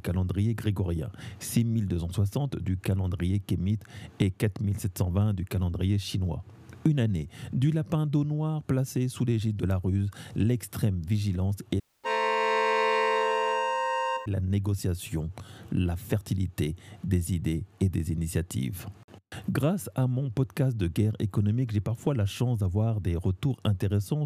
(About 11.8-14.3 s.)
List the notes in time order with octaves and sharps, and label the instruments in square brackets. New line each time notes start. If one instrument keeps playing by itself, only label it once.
[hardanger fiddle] A3 [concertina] C5 A#5